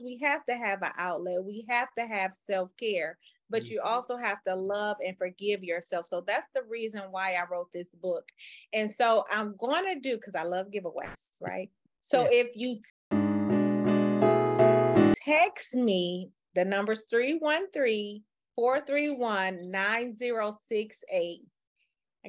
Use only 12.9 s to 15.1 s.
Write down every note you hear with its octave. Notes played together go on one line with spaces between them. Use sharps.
G#2 G#3 D4
B2 G#3 D4
B2 G#3 D4
B2 A3 E4 G#4
B2 A3 E4 G#4
A2 E3 G#3 D4 F#4